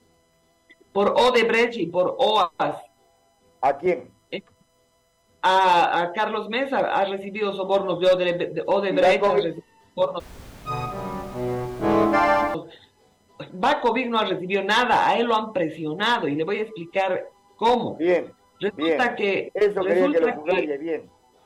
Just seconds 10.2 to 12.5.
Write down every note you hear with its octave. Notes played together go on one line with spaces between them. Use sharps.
B2 D3 D#6
F#2 G3
B2
A2 D3 E3 G#3 A3
D4 D5 F5 G5 A5 C6